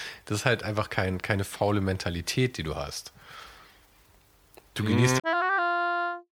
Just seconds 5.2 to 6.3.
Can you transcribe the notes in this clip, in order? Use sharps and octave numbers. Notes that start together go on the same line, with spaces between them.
E4
F4
F#4
G4
F4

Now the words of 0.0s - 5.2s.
das ist halt einfach kein, keine faule Mentalität, die du hast. Du genießt mmh.